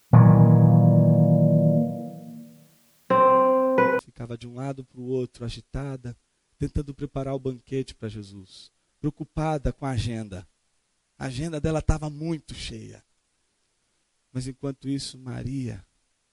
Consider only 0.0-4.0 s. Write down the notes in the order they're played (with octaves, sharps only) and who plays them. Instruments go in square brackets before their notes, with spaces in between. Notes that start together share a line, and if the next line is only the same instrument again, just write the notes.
[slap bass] A#2 D#3 E3 F#3
[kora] C4
B4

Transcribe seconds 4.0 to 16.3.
ficava de um lado para o outro, agitada, tentando preparar o banquete para Jesus, preocupada com a agenda. A agenda dela estava muito cheia. Mas enquanto isso, Maria